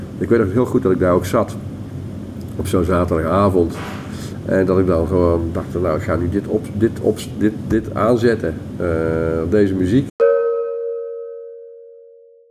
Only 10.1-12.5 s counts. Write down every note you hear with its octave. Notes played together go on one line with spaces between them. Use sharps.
A#4 C#5